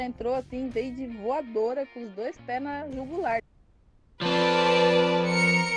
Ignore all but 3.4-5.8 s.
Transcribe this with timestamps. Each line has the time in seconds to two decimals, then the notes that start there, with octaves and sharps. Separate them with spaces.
4.22 F3 C4 B4 D5 A5
5.27 A#4 C#7